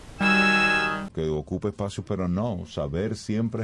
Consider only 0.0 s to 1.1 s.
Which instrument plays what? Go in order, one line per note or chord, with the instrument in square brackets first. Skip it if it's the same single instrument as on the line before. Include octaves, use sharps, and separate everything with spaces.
[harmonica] D#3 F#3 G#5 [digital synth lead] G3 [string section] E6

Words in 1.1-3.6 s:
que ocupa espacio, pero no, saber siempre